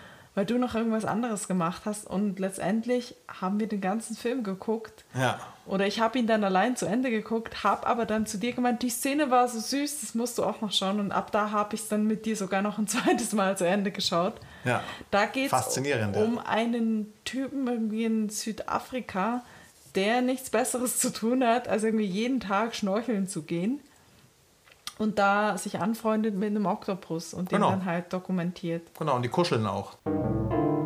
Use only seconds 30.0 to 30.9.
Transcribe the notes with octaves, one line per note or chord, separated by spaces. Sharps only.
G2 D#3
C2 A2
D3 D#3 E4 F4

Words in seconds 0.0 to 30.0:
weil du noch irgendwas anderes gemacht hast. Und letztendlich haben wir den ganzen Film geguckt. Ja. Oder ich habe ihn dann allein zu Ende geguckt, habe aber dann zu dir gemeint, die Szene war so süß, das musst du auch noch schauen. Und ab da habe ich es dann mit dir sogar noch ein zweites Mal zu Ende geschaut. Ja. Da geht es um einen Typen irgendwie in Südafrika, der nichts Besseres zu tun hat, als irgendwie jeden Tag schnorcheln zu gehen und da sich anfreundet mit einem Oktopus und den genau. dann halt dokumentiert. Genau, und die kuscheln auch.